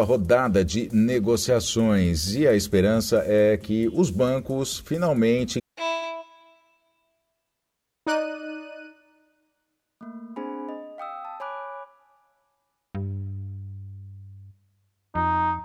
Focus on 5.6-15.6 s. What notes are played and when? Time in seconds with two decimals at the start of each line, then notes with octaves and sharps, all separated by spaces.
5.78 E4
8.07 D#4 D5 F#6 D#7
10.01 A3 A#3
10.36 C4 D4 G#4 C5 G#5 B5
10.69 D#5
10.98 F5 G5 D#6 E6
11.25 A5
11.40 C#5 G#5 B5 D6 F#6
12.95 G2
15.15 F2 D#4